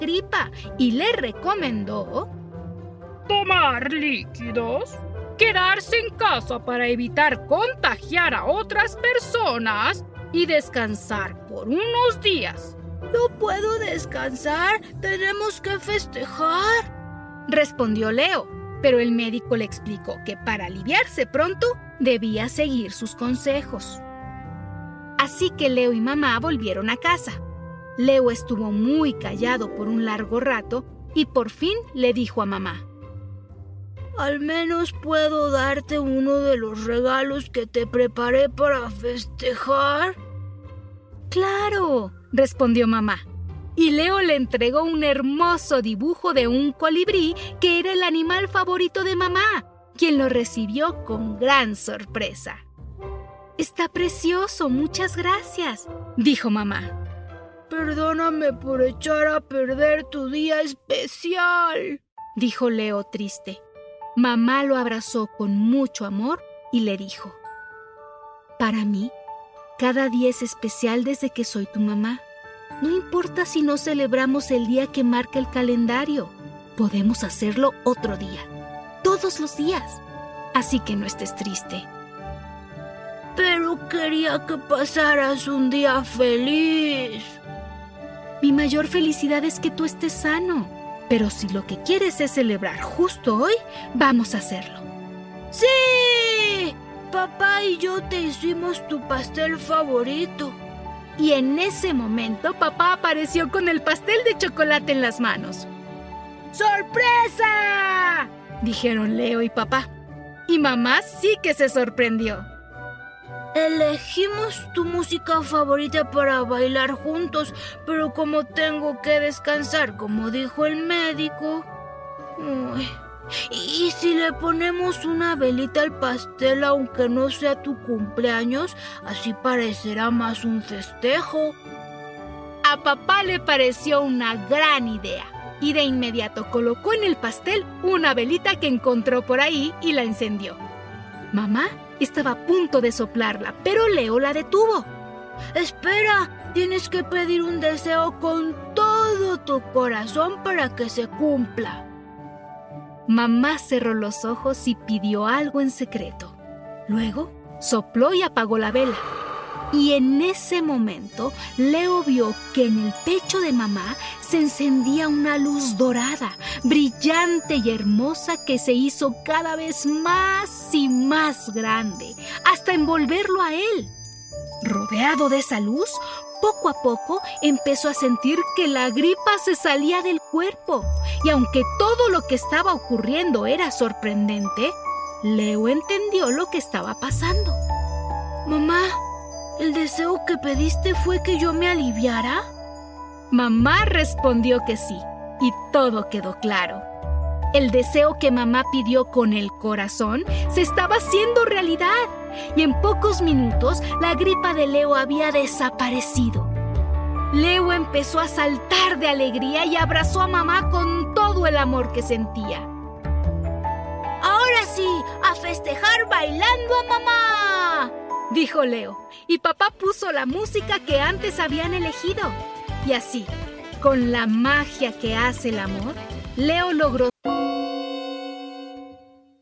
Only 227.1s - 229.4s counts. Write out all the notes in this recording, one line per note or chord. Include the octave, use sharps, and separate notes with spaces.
C#4 B4 C5 F5 F#5 C#6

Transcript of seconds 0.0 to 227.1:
gripa y le recomendó tomar líquidos, quedarse en casa para evitar contagiar a otras personas y descansar por unos días. No puedo descansar, tenemos que festejar. Respondió Leo, pero el médico le explicó que para aliviarse pronto debía seguir sus consejos. Así que Leo y mamá volvieron a casa. Leo estuvo muy callado por un largo rato y por fin le dijo a mamá. Al menos puedo darte uno de los regalos que te preparé para festejar. Claro, respondió mamá. Y Leo le entregó un hermoso dibujo de un colibrí que era el animal favorito de mamá, quien lo recibió con gran sorpresa. Está precioso, muchas gracias, dijo mamá. Perdóname por echar a perder tu día especial, dijo Leo triste. Mamá lo abrazó con mucho amor y le dijo, Para mí, cada día es especial desde que soy tu mamá. No importa si no celebramos el día que marca el calendario, podemos hacerlo otro día, todos los días. Así que no estés triste. Pero quería que pasaras un día feliz. Mi mayor felicidad es que tú estés sano. Pero si lo que quieres es celebrar justo hoy, vamos a hacerlo. ¡Sí! Papá y yo te hicimos tu pastel favorito. Y en ese momento papá apareció con el pastel de chocolate en las manos. ¡Sorpresa! dijeron Leo y papá. Y mamá sí que se sorprendió. Elegimos tu música favorita para bailar juntos, pero como tengo que descansar, como dijo el médico... ¿Y si le ponemos una velita al pastel aunque no sea tu cumpleaños? Así parecerá más un festejo. A papá le pareció una gran idea y de inmediato colocó en el pastel una velita que encontró por ahí y la encendió. Mamá estaba a punto de soplarla, pero Leo la detuvo. Espera, tienes que pedir un deseo con todo tu corazón para que se cumpla. Mamá cerró los ojos y pidió algo en secreto. Luego sopló y apagó la vela. Y en ese momento, Leo vio que en el pecho de mamá se encendía una luz dorada, brillante y hermosa que se hizo cada vez más y más grande, hasta envolverlo a él. Rodeado de esa luz, poco a poco empezó a sentir que la gripa se salía del cuerpo. Y aunque todo lo que estaba ocurriendo era sorprendente, Leo entendió lo que estaba pasando. Mamá, ¿El deseo que pediste fue que yo me aliviara? Mamá respondió que sí, y todo quedó claro. El deseo que mamá pidió con el corazón se estaba haciendo realidad, y en pocos minutos la gripa de Leo había desaparecido. Leo empezó a saltar de alegría y abrazó a mamá con todo el amor que sentía. Ahora sí, a festejar bailando a mamá dijo Leo, y papá puso la música que antes habían elegido. Y así, con la magia que hace el amor, Leo logró